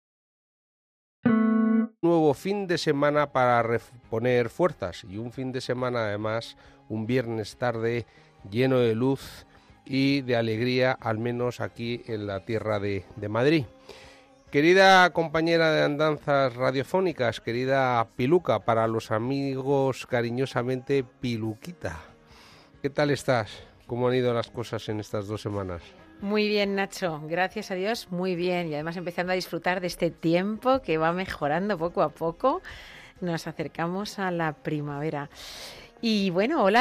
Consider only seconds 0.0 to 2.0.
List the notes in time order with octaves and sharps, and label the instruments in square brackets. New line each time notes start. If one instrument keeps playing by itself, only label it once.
[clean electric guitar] A3 B3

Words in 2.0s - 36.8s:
nuevo fin de semana para reponer fuerzas y un fin de semana además, un viernes tarde lleno de luz y de alegría, al menos aquí en la tierra de, de Madrid. Querida compañera de andanzas radiofónicas, querida Piluca, para los amigos cariñosamente Piluquita, ¿qué tal estás? ¿Cómo han ido las cosas en estas dos semanas? Muy bien, Nacho. Gracias a Dios, muy bien. Y además empezando a disfrutar de este tiempo que va mejorando poco a poco. Nos acercamos a la primavera. Y bueno, hola